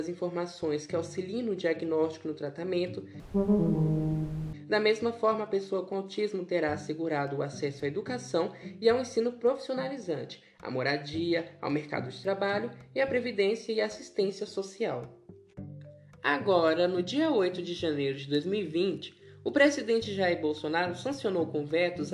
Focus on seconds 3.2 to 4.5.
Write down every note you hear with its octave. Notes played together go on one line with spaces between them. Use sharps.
G3
G#3
E3
D#3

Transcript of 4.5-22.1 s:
Da mesma forma, a pessoa com autismo terá assegurado o acesso à educação e ao ensino profissionalizante, à moradia, ao mercado de trabalho e à previdência e assistência social. Agora, no dia 8 de janeiro de 2020, o presidente Jair Bolsonaro sancionou com vetos